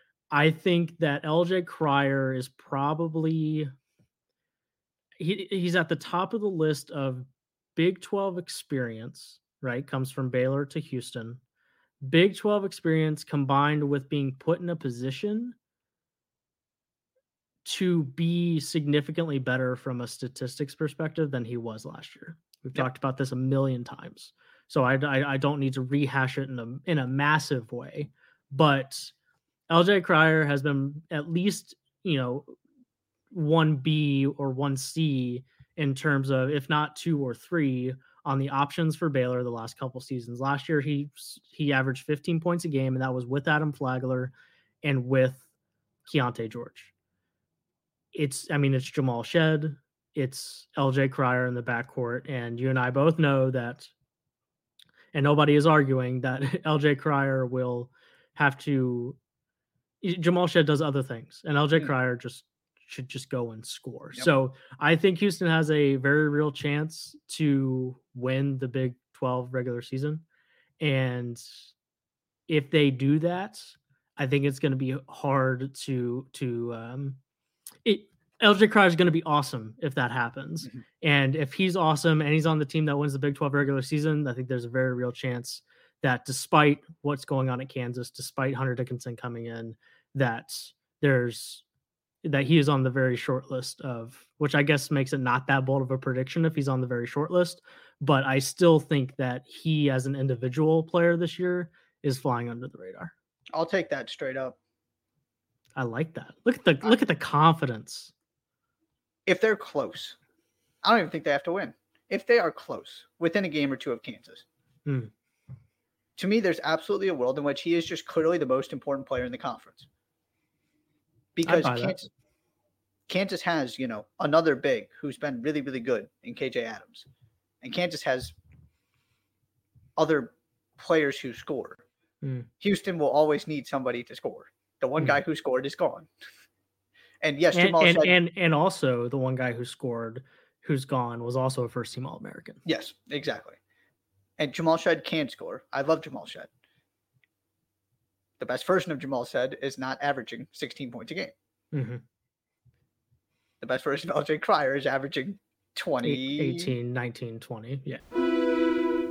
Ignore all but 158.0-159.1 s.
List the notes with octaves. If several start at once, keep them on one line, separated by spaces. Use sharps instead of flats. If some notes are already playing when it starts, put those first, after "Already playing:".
C4 E4 F4 B4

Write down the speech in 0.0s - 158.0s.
I think that LJ Cryer is probably he, he's at the top of the list of Big 12 experience, right? Comes from Baylor to Houston. Big 12 experience combined with being put in a position to be significantly better from a statistics perspective than he was last year. We've Yep. talked about this a million times, so I, I I don't need to rehash it in a in a massive way. But LJ Cryer has been at least you know one B or one C in terms of if not two or three on the options for Baylor the last couple seasons. Last year he he averaged 15 points a game, and that was with Adam Flagler and with Keyonte George it's I mean it's Jamal Shead, it's LJ Cryer in the backcourt, and you and I both know that, and nobody is arguing that LJ Cryer will have to. Jamal Shead does other things, and LJ Mm. Cryer just should just go and score. Yep. So I think Houston has a very real chance to win the Big 12 regular season, and if they do that, I think it's going to be hard to to um, it LJ Cryer is going to be awesome if that happens. Mhm. And if he's awesome and he's on the team that wins the Big 12 regular season, I think there's a very real chance that despite what's going on at Kansas, despite Hunter Dickinson coming in, that there's that he is on the very short list of which I guess makes it not that bold of a prediction if he's on the very short list. But I still think that he as an individual player this year is flying under the radar. I'll take that straight up. I like that. Look at the look at the confidence. If they're close, I don't even think they have to win. If they are close, within a game or two of Kansas, Hmm. to me, there's absolutely a world in which he is just clearly the most important player in the conference. Because. Kansas, Kansas has, you know, another big who's been really, really good in KJ Adams. And Kansas has other players who score. Mm. Houston will always need somebody to score. The one mm. guy who scored is gone. And yes, and, and, and, and also the one guy who scored, who's gone, was also a first team All American. Yes, exactly. And Jamal Shead can score. I love Jamal Shead. The best version of Jamal Shead is not averaging 16 points a game. Mm-hmm. The best version of LJ Cryer is averaging 20, 18, 19, 20. Yeah.